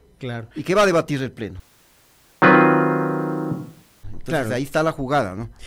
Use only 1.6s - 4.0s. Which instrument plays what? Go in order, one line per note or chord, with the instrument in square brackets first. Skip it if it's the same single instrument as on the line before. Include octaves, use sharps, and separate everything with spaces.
[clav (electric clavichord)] D#3 F#3 C4 F4 B4